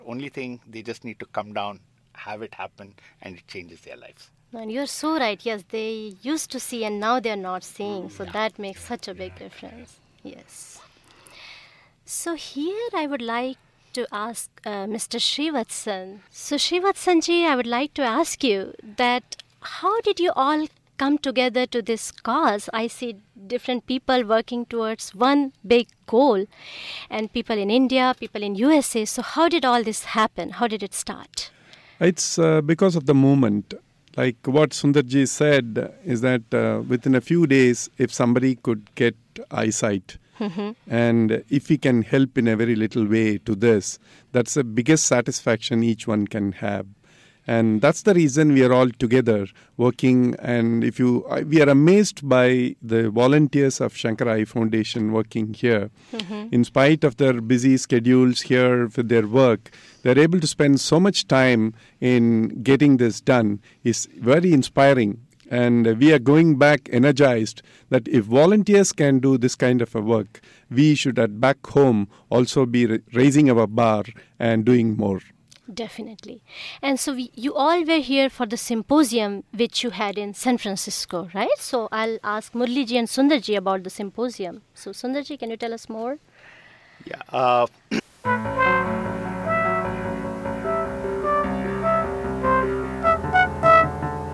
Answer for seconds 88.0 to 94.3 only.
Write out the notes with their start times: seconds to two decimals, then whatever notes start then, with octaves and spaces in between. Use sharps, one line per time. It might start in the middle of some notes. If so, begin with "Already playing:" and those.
88.25 A2 B4
88.45 A1
88.56 C5
88.66 F#3
88.86 A2
89.06 A1
89.25 F#3
89.44 A1 E5
89.65 F#3
89.84 A1
90.05 A1
90.24 A1
90.45 A1
90.65 G3 E5
90.85 C2
91.04 G3
91.23 G3 D5
91.44 C2
91.64 C3
91.83 G3 E5
92.04 C2
92.24 C2
92.43 C2 C5
92.63 G3
92.83 G3
93.03 E1 E5
93.24 D3
93.34 F#5
93.43 E1
93.63 D3 E5
93.83 D3
94.02 D3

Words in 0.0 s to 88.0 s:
Only thing they just need to come down, have it happen, and it changes their lives. And you're so right. Yes, they used to see and now they're not seeing. So yeah. that makes such a big difference. Yes. So here I would like to ask uh, Mr. Srivatsan. So Srivatsanji, I would like to ask you that how did you all come together to this cause? I see different people working towards one big goal and people in India, people in USA. So how did all this happen? How did it start? It's uh, because of the movement like what Sundarji said is that uh, within a few days, if somebody could get eyesight, mm-hmm. and if we can help in a very little way to this, that's the biggest satisfaction each one can have and that's the reason we are all together working. And if you we are amazed by the volunteers of shankara eye foundation working here. Mm-hmm. in spite of their busy schedules here with their work they're able to spend so much time in getting this done is very inspiring. And we are going back energized that if volunteers can do this kind of a work we should at back home also be raising our bar and doing more Definitely. And so we, you all were here for the symposium which you had in San Francisco, right? So I'll ask Murliji and Sundarji about the symposium. So Sundarji, can you tell us more? Yeah, uh,